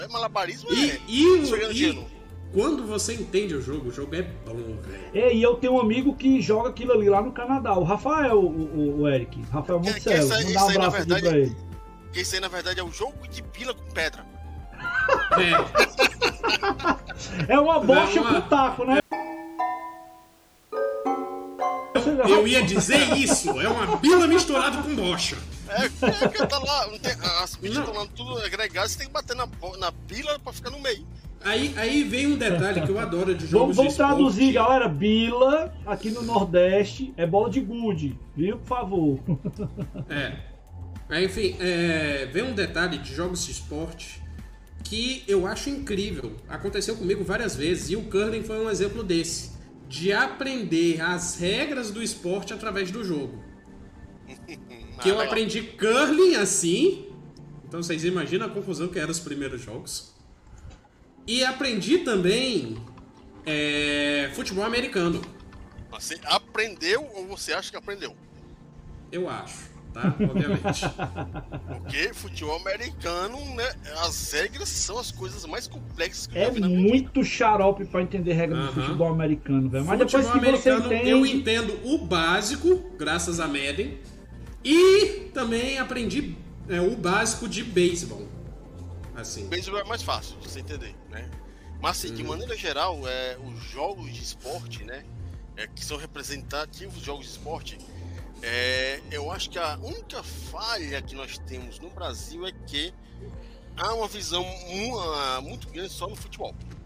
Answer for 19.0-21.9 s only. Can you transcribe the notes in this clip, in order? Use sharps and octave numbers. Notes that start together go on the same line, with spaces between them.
E4 D#5 G#5 A#5
E5 F#5 B5
A4 C5 C#5
C#4 F#4 A#4 G5 C#6
C5 D5 F#5 C6 C#6